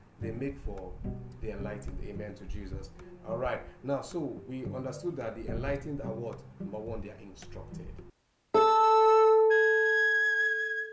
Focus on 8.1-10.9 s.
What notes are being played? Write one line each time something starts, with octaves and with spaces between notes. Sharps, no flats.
A4 E6
G#6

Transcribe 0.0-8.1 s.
they make for the enlightened. Amen to Jesus. All right. Now, so we understood that the enlightened are what? Number one, they are instructed.